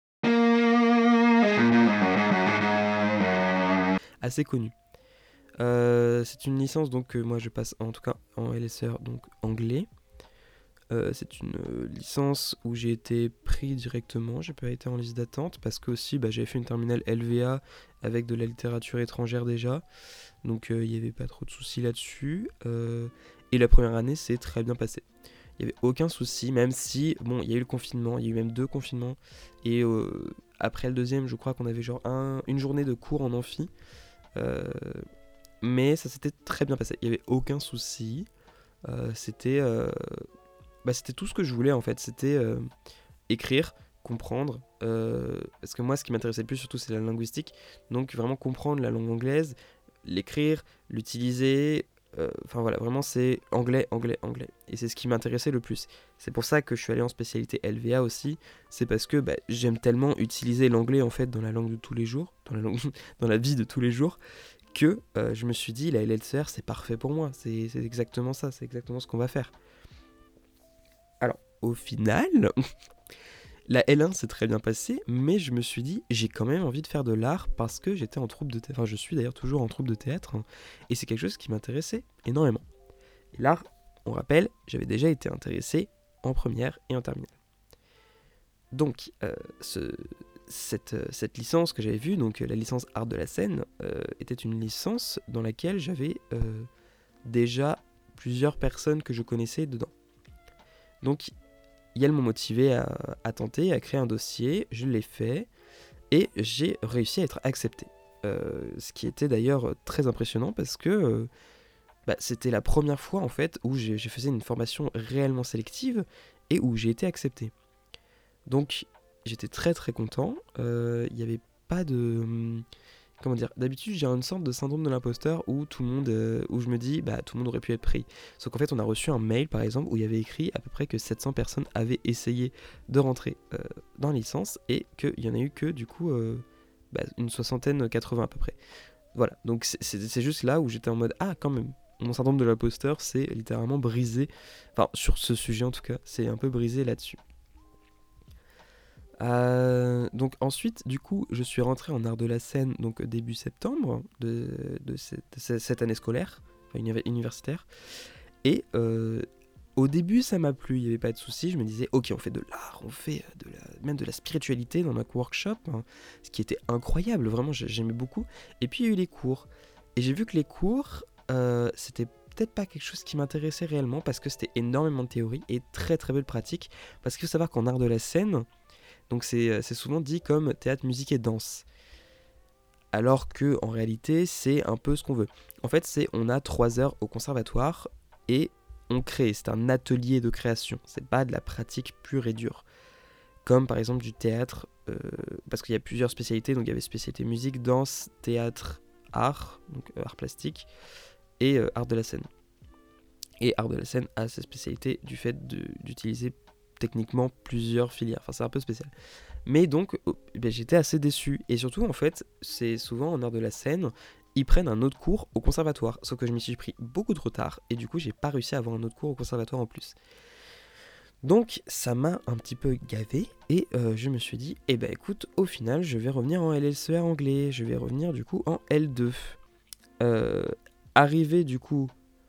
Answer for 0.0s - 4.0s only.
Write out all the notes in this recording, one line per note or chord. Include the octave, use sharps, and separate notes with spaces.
A#3
G#3
A#2
A#2
G#2
F#2
G#2
F#2
G#2
G#2
F#2